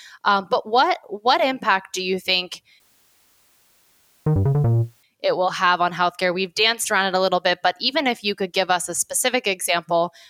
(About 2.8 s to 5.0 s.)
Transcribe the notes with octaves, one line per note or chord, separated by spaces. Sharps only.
D#3
G2
C#3
D3
A#2